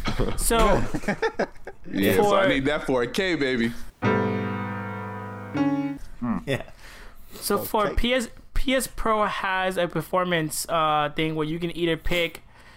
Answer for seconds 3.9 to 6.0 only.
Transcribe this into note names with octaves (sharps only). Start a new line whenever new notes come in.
G#2 B2 G3 A3
D3 C#4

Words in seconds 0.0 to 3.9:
So, Yeah, so I need that 4K, baby.